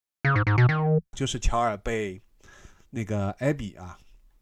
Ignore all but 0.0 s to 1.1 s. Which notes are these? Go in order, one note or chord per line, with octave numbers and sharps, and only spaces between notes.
C#3
G#2
G#2
B2
D#3